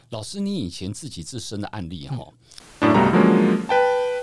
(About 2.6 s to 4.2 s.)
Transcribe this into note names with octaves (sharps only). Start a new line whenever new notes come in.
F#2 A2 D4
C2 G2 B2 G3 A3 A#5
D3 F3 F#3 G#3 A#3 C#4
B4 G5 A5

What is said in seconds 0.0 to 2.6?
老师，你以前自己自身的案例哈，嗯，